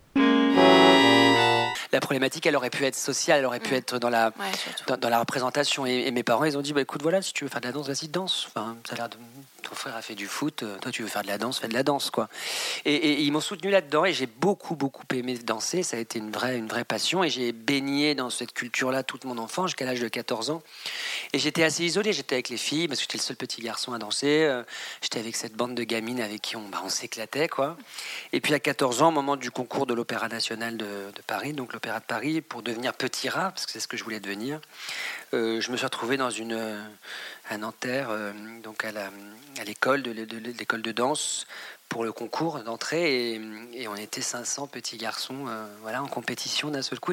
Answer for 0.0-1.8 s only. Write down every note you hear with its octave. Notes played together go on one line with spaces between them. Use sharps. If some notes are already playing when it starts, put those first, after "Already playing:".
G#3 A#3 C#4
A2 E3 F#3 G4 G#4 A#5 B5
A#2
F#5 A5